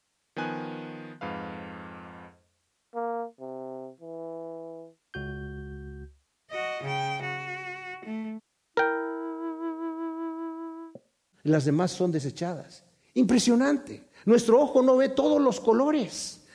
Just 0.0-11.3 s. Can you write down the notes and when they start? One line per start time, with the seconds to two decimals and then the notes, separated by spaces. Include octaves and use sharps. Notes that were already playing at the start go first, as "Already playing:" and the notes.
0.36 D#3 F3 B3 G#5 F#6
1.21 F2 G#2 B4 F5
2.94 A#3
3.40 C3
4.00 E3
5.14 C#2 F#4 G6
6.51 F#4 D#5
6.83 C#3 G5
7.22 F#4
8.05 A3
8.77 E4 A#4 G5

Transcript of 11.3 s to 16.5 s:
Las demás son desechadas. Impresionante. Nuestro ojo no ve todos los colores.